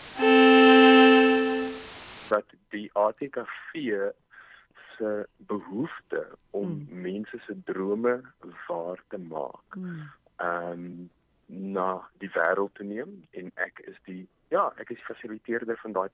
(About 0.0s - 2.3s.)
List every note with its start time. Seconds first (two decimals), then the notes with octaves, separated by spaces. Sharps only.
0.19 C4 A4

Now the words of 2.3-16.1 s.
wat die ATKV se behoefte om hmm. mense se drome waar te maak. Hmm. Ehm um, na die wêreld te neem en ek is die ja, ek is fasiliteerder van daai